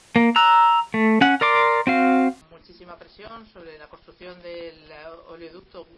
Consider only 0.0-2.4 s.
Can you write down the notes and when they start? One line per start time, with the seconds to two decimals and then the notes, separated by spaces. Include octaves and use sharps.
0.16 A#3
0.36 A#5 E6 F#6
0.94 A3
1.21 C#4 F#5
1.41 A#4 D5 C6 D6
1.87 C4 F#4 F5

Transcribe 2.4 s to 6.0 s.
muchísima presión sobre la construcción del oleoducto